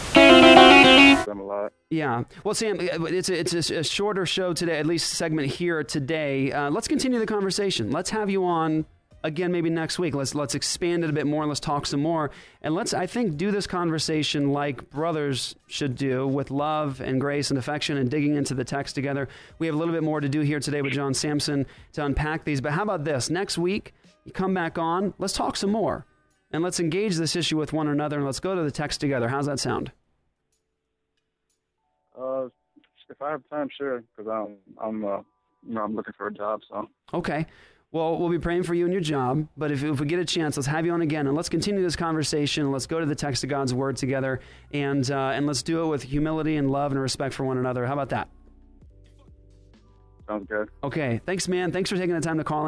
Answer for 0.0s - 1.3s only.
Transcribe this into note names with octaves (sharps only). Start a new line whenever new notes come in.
C#4 E4
C4 F4
C4 E4
C4 F#4
C#4
C4
C#4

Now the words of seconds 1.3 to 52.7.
them a lot. Yeah. Well, Sam, it's a, it's a, a shorter show today, at least segment here today. Uh, let's continue the conversation. Let's have you on again maybe next week. Let's let's expand it a bit more. And let's talk some more, and let's I think do this conversation like brothers should do, with love and grace and affection, and digging into the text together. We have a little bit more to do here today with John Samson to unpack these. But how about this? Next week, you come back on. Let's talk some more. And let's engage this issue with one another and let's go to the text together. How's that sound? Uh, if I have time, sure, because I'm I'm uh, you know, I'm looking for a job. So Okay. Well, we'll be praying for you and your job. But if, if we get a chance, let's have you on again and let's continue this conversation. Let's go to the text of God's word together and uh, and let's do it with humility and love and respect for one another. How about that? sounds good. Okay. Thanks, man. Thanks for taking the time to call